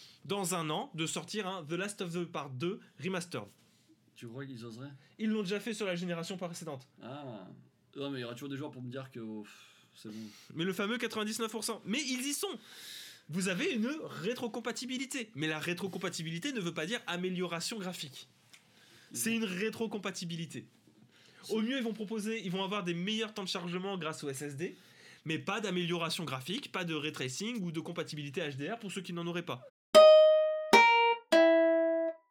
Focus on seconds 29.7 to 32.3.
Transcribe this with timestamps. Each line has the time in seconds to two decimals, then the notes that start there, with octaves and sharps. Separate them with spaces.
29.95 D#5
30.73 A#4
31.32 E4